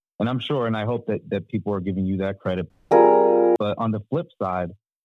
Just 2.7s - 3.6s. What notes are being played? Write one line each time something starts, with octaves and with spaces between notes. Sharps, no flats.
G3 C4 F4 G#4 A#4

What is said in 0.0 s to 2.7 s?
And I'm sure, and I hope that that people are giving you that credit.